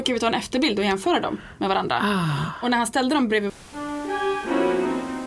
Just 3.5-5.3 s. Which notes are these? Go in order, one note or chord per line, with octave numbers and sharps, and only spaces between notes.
D4
G4 G#5
F3 A#3 B3 C#4 E4 F#4
C4 D#4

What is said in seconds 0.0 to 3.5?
kan vi ta en efterbild och jämföra dem med varandra. Och när han ställde dem bredvid